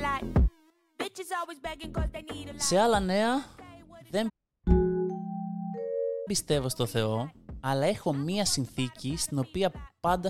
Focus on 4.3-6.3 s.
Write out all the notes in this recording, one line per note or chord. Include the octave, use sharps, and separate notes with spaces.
F3 G#3 F#4 G#4 G#5
G5
A#4 C#5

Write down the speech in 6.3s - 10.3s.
πιστεύω στο Θεό, Αλλά έχω μία συνθήκη στην οποία πάντα